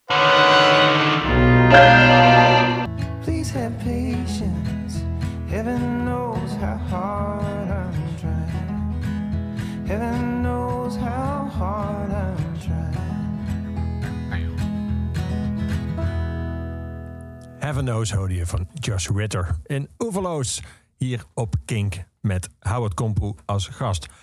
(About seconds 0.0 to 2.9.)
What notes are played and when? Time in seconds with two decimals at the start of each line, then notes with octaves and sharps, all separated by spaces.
0.10 D3 D#3 B4 C#5 F#5
1.24 B1 G3 D#4 F4
1.71 B2 D4 C#5 F5 G6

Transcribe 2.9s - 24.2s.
please have patience. Heaven knows how hard I'm trying. Heaven knows how hard I'm trying. Heaven Knows hoorde je van Josh Ritter in Oeverloos. Hier op Kink met Howard Komproe als gast.